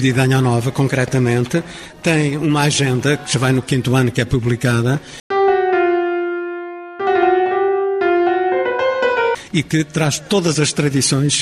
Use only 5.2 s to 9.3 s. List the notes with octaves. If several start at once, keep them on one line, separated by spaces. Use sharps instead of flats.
G4
F#4
F4
G4
F#4
F4
F#4
F#4
G4
F4
F#4
C5
B4
C5
B4
A#4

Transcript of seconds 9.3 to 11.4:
e que traz todas as tradições